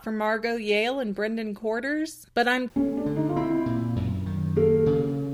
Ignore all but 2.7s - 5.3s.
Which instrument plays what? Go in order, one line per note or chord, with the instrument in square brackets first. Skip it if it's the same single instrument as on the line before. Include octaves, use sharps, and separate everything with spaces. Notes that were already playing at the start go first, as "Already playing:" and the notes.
[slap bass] A3 [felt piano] C#4
[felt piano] D4
[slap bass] D3
[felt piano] D#4
F4
[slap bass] C4 [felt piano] E4
[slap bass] A#2
F#2
D#3
[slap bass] A#3 [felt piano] A4
[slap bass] C#3